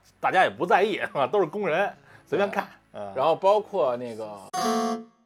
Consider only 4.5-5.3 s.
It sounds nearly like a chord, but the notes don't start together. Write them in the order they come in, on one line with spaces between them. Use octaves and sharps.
F#4 F3 A#3 A3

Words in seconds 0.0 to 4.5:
大家也不在意，是吧？都是工人，随便看。嗯，然后包括那个